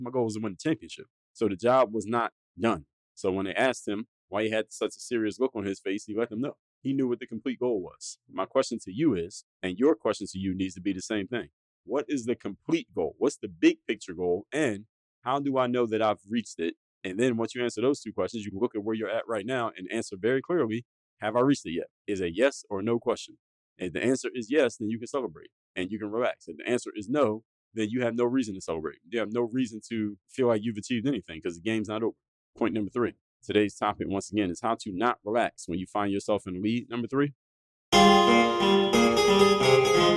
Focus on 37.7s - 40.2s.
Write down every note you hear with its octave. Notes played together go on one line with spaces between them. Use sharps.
G3 F4 G#4
A#2
G3
A#2 G#4
G#4
G3
G#4
C3 G#4
G#4
F3 G#3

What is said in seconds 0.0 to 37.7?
My goal was to win the championship. So the job was not done. So when they asked him why he had such a serious look on his face, he let them know. He knew what the complete goal was. My question to you is, and your question to you needs to be the same thing. What is the complete goal? What's the big picture goal? And how do I know that I've reached it? And then once you answer those two questions, you can look at where you're at right now and answer very clearly, have I reached it yet? Is a yes or no question. If the answer is yes, then you can celebrate and you can relax. If the answer is no, then you have no reason to celebrate. You have no reason to feel like you've achieved anything because the game's not over. Point number three. Today's topic, once again, is how to not relax when you find yourself in lead. Number three,